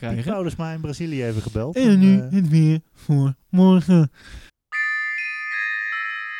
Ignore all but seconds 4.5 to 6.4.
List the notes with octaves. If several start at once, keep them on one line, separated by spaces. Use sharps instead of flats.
D#6 A6 B6 C7 D7
D#7
G#6 A#6 B6
E6